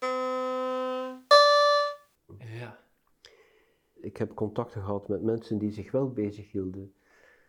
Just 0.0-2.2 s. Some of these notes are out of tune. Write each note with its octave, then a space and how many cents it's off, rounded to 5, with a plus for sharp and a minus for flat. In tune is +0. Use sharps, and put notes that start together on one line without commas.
C4 -35
D5 -15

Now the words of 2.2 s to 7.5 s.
Ja. Ik heb contacten gehad met mensen die zich wel bezig hielden.